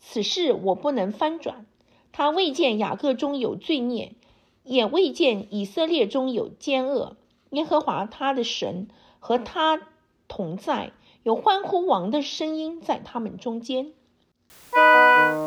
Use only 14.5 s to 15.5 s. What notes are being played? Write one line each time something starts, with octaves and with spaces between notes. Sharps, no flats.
D#4 B4
B3
D#3